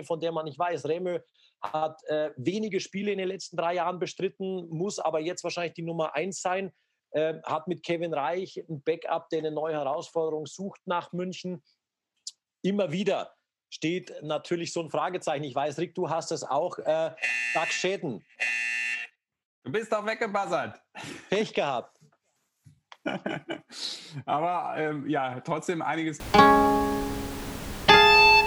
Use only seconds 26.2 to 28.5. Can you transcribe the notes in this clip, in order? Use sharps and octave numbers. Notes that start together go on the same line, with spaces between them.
G#3 C#4
G#4 F5 A5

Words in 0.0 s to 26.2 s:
von der man nicht weiß. Remö hat äh, wenige Spiele in den letzten drei Jahren bestritten, muss aber jetzt wahrscheinlich die Nummer eins sein. Äh, hat mit Kevin Reich ein Backup, der eine neue Herausforderung sucht nach München. Immer wieder steht natürlich so ein Fragezeichen. Ich weiß, Rick, du hast es auch. Äh, Doug Schäden. Du bist doch weggebassert. Pech gehabt. aber ähm, ja, trotzdem einiges